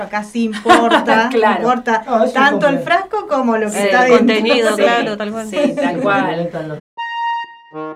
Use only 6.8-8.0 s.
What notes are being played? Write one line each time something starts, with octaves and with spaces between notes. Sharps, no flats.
A#5
D#3